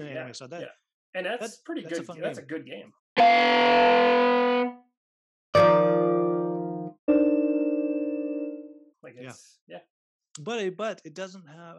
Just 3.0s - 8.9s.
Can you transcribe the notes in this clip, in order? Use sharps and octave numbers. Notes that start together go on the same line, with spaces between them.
B3 F5
D#3 F3 A#4 D5
D4 D#4 A#4 C5 D5 E7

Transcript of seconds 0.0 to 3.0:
an Yeah, anime. So that, yeah. and that's that- pretty that's a good. fun That's a good game.